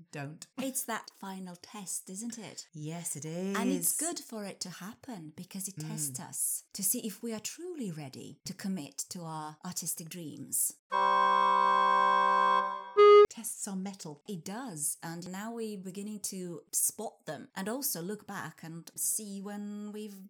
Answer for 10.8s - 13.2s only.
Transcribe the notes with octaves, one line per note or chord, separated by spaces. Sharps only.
G3 C5 C#6
G#4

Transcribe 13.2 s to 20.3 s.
Tests on metal. It does. And now we're beginning to spot them and also look back and see when we've